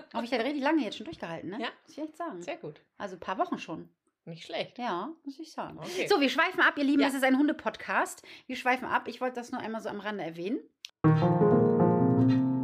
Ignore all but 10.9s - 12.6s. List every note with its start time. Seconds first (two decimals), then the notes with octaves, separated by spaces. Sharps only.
11.04 D#3
11.22 F3
11.41 G#3
11.52 A#3
11.60 G#3
11.80 F3
11.99 C3
12.17 C3